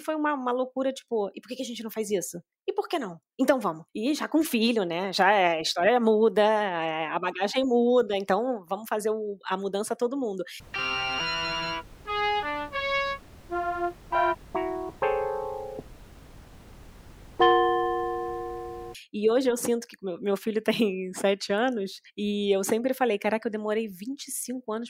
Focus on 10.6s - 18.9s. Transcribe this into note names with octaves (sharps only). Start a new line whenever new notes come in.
C4 G4 F6
E4 B4
G#4
D4
C#5
F4
F4 E5 G5 B5
E4 F#4 A#5
G#4 A4 C5 C#5 G5 A5
F4 A#4 F#5 C6 A6 G7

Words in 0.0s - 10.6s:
foi uma, uma loucura, tipo, e por que, que a gente não faz isso? E por que não? Então vamos. E já com filho, né? Já é, a história muda, a bagagem muda, então vamos fazer o, a mudança todo mundo.